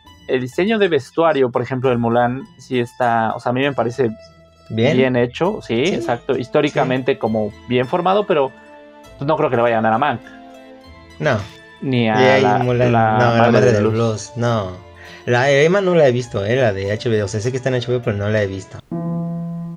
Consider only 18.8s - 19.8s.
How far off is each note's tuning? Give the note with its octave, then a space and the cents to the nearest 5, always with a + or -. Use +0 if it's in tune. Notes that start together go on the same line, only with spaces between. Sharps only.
E3 +45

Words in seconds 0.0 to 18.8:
el diseño de vestuario, por ejemplo, del Mulan, sí está, o sea, a mí me parece Bien. bien, hecho, sí, Sí. exacto. Históricamente como bien formado, pero pues, no creo que le vaya a ganar a Mank. No. Ni a la, Mulan- la no, la madre del blues. blues. No. La de Emma no la he visto, eh, la de HBO. O sea, sé que está en HBO, pero no la he visto.